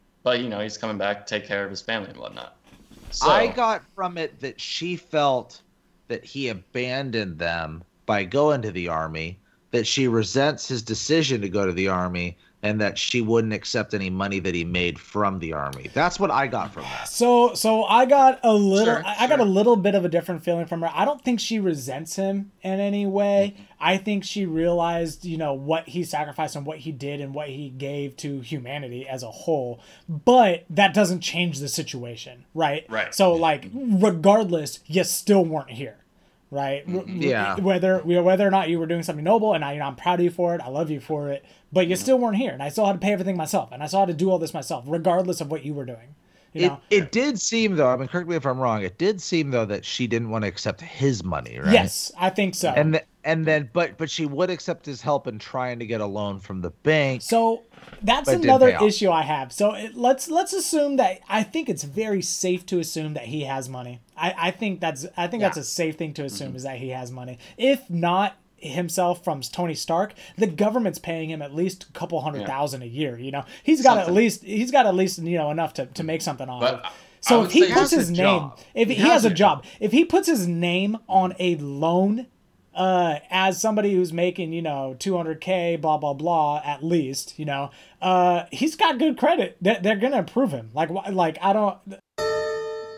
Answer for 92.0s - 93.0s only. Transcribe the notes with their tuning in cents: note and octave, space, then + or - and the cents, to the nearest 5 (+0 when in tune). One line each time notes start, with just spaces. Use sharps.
A4 +10 D#5 -25